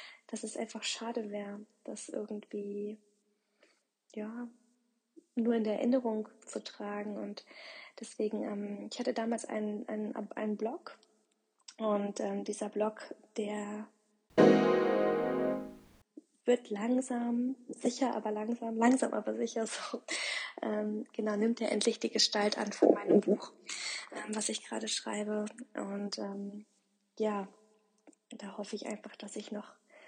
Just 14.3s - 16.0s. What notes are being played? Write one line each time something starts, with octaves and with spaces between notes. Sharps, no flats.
E3 G#3 A#3 C4 D#4 F#4